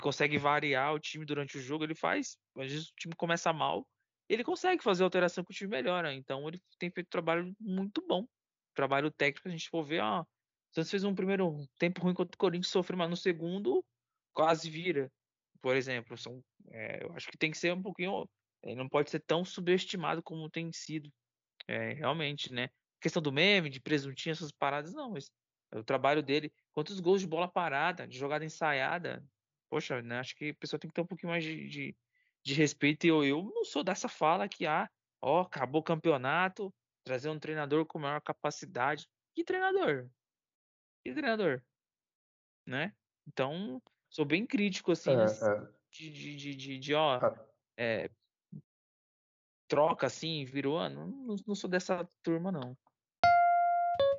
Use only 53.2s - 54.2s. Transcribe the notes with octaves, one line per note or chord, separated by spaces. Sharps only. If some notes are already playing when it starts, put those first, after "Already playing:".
F5
C#5